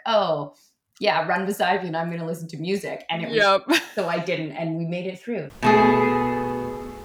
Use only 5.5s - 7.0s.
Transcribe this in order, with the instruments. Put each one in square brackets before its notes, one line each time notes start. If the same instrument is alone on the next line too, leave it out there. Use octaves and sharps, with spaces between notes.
[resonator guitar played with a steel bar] B2 A3 G#4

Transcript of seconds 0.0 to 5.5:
oh yeah, run beside me, and I'm going to listen to music, and it was Yep. so I didn't, and we made it through,